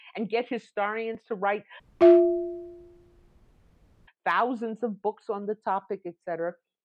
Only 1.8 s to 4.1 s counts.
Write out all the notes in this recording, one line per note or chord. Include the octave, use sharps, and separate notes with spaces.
F4 E5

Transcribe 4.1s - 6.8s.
thousands of books on the topic, etc.?